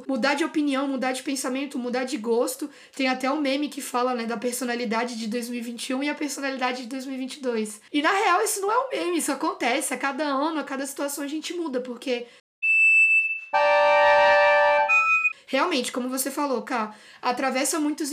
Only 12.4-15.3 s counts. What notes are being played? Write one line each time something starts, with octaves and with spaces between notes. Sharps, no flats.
E7
D5 G5 A5 A#5
E6 D#7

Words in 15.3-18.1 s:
realmente, como você falou, Cá, atravessa muitos